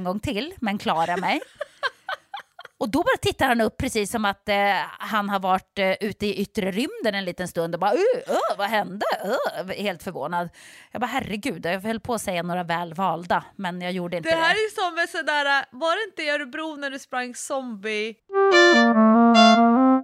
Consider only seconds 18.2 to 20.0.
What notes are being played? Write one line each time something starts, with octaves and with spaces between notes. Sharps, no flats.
G4
F4 D5
A#3
A3
A#3
A3 F5
A#3
C4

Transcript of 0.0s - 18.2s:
gång till, men klarar mig. Och då bara tittar han upp precis som att eh, han har varit eh, ute i yttre rymden en liten stund och bara uh, uh, vad hände? Uh, helt förvånad. Jag bara herregud, jag höll på att säga några väl valda men jag gjorde inte Det det. här är som en sån där, var det inte i Örebro när du sprang zombie